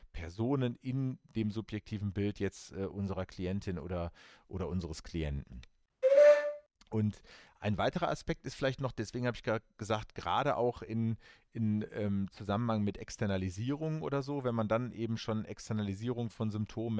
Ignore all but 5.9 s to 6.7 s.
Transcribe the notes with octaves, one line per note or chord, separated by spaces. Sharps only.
C5
C#5
D5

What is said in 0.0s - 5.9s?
Personen in dem subjektiven Bild jetzt äh, unserer Klientin oder, oder unseres Klienten.